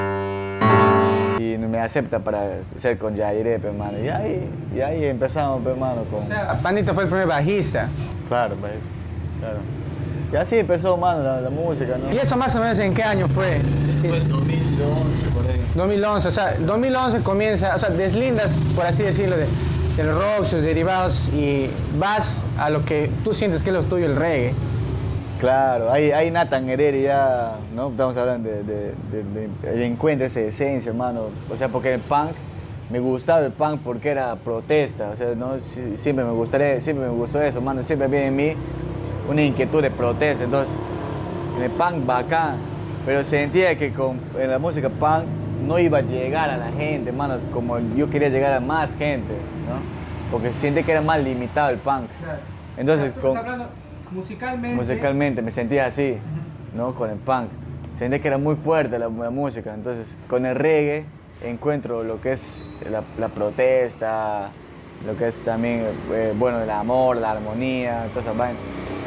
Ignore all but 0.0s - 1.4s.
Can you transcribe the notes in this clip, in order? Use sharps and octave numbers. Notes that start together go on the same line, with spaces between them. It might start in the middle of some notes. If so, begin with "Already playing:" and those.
Already playing: G2
A2
G2
A2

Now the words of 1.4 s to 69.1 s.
Y me acepta para ser con Jairé, hermano. Y ahí, y ahí empezamos, hermano, con... O sea, Pandita fue el primer bajista. Claro, claro. Y así empezó, mano, la, la música, ¿no? ¿Y eso más o menos en qué año fue? Fue el 2011, por ahí. 2011, o sea, 2011 comienza, o sea, deslindas, por así decirlo, de, de los rock, sus derivados y vas a lo que tú sientes que es lo tuyo, el reggae. Claro, ahí, ahí Nathan Herrera ya, ¿no? Estamos hablando de, de, de, de encuentra esa esencia, hermano. O sea, porque el punk, me gustaba el punk porque era protesta, o sea, ¿no? Sie- Siempre me gustaría, siempre me gustó eso, hermano. Siempre había en mí una inquietud de protesta, entonces, en el punk bacán, pero sentía que con, en la música punk no iba a llegar a la gente, hermano, como yo quería llegar a más gente, ¿no? Porque sentí que era más limitado el punk. Entonces, con, musicalmente. musicalmente me sentía así, ¿no? Con el punk. Sentía que era muy fuerte la, la música. Entonces, con el reggae encuentro lo que es la, la protesta, lo que es también, eh, bueno, el amor, la armonía, todas esas vainas.